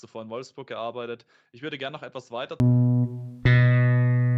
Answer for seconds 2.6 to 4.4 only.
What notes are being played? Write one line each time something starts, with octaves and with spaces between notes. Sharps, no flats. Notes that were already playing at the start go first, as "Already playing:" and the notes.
Already playing: B2
B2